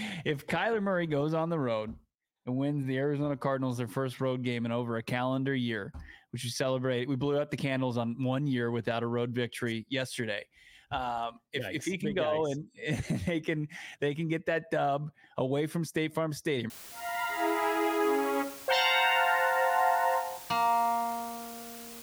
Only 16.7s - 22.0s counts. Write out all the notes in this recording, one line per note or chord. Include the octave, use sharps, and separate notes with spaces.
F5 A#5 B5
E4 G#4
G#4
C#4
C5 F5 F#5 A5 A#5
A#3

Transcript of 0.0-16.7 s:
if Kyler Murray goes on the road and wins the Arizona Cardinals their first road game in over a calendar year, which we celebrate, we blew out the candles on one year without a road victory yesterday. Um, if, if he can go yikes. and they can they can get that dub away from State Farm Stadium.